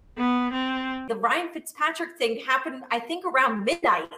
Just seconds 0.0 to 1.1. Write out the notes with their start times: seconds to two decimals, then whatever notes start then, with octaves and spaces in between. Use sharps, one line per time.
0.17 B3
0.52 C4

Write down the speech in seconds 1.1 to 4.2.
The Ryan Fitzpatrick thing happened, I think, around midnight.